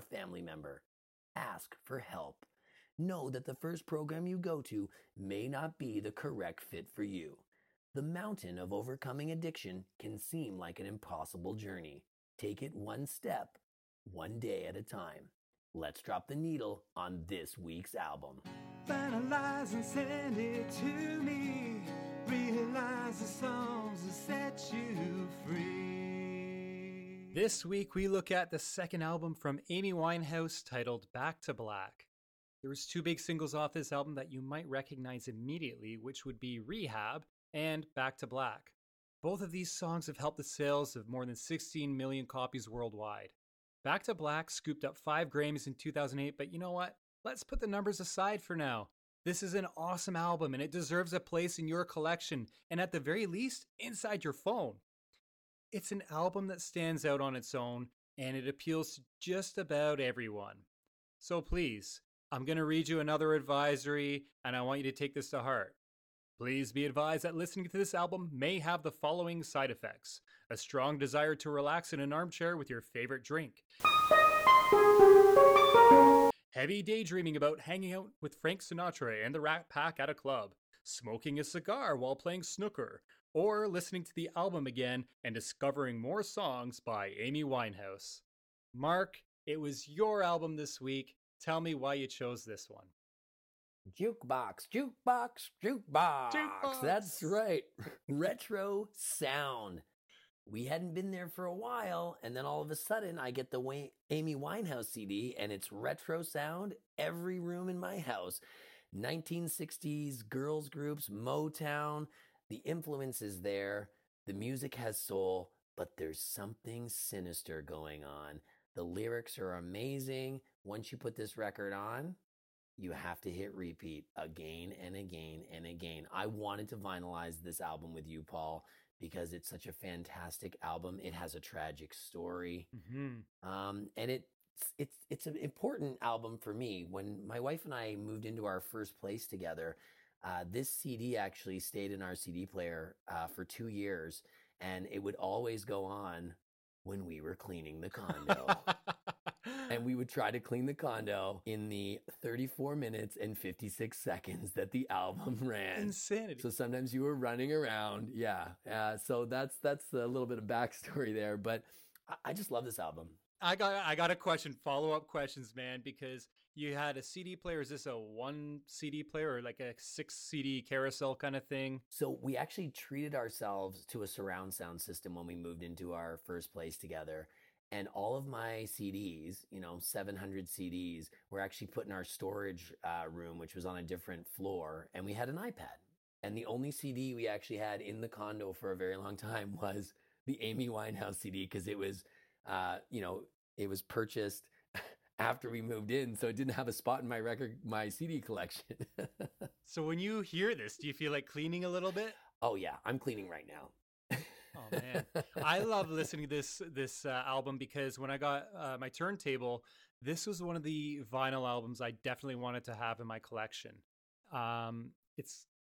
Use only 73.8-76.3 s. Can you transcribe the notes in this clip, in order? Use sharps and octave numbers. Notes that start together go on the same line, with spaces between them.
D#6
D#5
C6
G#4
G4
C#5
D6
A#4
C#4